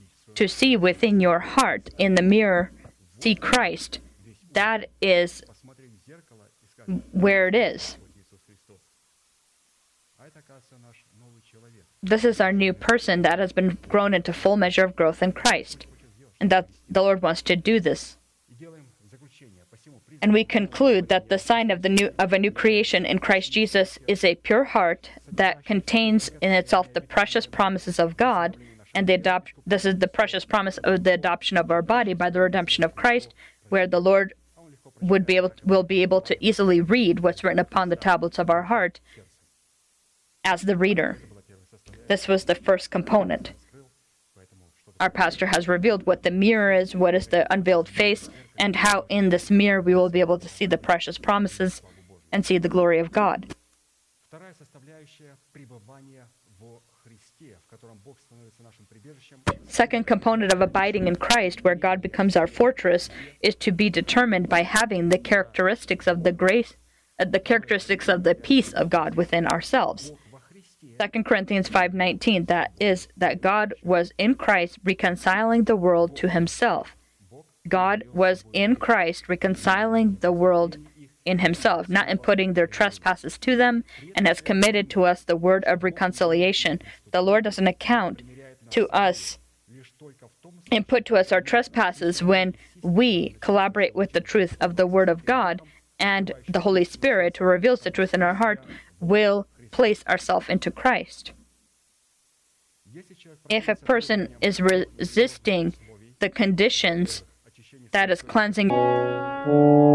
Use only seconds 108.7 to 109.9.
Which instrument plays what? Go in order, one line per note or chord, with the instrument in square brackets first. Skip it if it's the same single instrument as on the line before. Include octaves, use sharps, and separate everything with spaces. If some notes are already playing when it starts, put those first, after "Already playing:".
Already playing: [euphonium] B2 [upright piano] C#4
[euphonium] D3